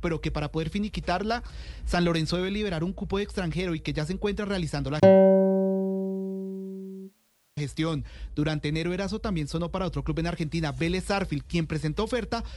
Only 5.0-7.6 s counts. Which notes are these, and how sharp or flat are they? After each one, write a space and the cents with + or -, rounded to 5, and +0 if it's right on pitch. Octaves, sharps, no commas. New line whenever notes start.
G3 -40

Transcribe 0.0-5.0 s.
pero que para poder finiquitarla, San Lorenzo debe liberar un cupo de extranjero y que ya se encuentra realizando la